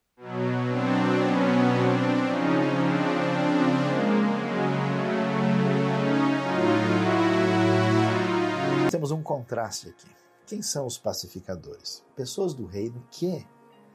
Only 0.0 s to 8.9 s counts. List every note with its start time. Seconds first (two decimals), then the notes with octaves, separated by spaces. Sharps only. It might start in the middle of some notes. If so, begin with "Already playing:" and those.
0.17 B2 F#3
0.68 C4 D4
1.20 B3 C#4
1.73 C4 D4
2.24 C#3 F3 C#4 D#4
2.77 C4 D4
3.81 G#3 A#3
4.33 C#3 F#3 G#3
4.85 A3
5.89 C#4 D#4
6.42 A2 F#3 D#4 F4
6.93 E4 F#4
7.98 D#4 F4
8.50 C#3 F#3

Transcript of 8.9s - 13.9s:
temos um contraste aqui. Quem são os pacificadores? Pessoas do reino que,